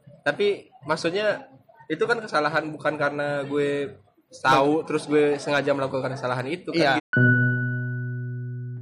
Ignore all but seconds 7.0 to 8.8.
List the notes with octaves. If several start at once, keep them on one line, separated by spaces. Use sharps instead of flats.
B2 F#6